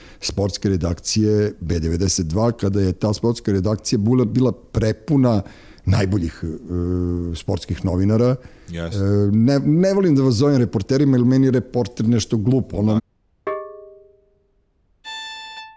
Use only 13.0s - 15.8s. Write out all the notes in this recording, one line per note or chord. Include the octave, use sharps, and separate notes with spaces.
G4 G#4 D#5
A5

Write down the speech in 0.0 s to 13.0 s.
sportske redakcije B92, kada je ta sportska redakcija bila, bila prepuna uh, najboljih uh, sportskih novinara. Yes. Uh, ne, ne volim da vas zovem reporterima, ili meni je reporter nešto glupo, ono,